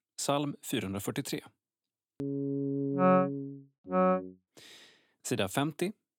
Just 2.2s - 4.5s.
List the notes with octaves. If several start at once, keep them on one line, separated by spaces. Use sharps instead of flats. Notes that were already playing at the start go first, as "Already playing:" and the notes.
Already playing: C#3
F#3
F#2 F#3